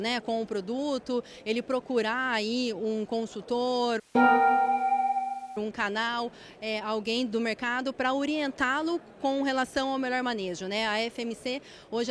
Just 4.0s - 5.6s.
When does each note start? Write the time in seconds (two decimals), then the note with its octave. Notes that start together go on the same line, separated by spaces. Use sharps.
4.15 B3 A#4 G5